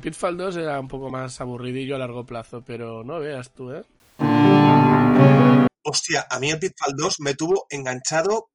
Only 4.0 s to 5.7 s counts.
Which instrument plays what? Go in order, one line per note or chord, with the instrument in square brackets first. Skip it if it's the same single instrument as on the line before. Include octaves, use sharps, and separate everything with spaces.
[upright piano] A#2 [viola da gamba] D3
[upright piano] G3
B1
B1
[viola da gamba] C#3 [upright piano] G3
[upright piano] B3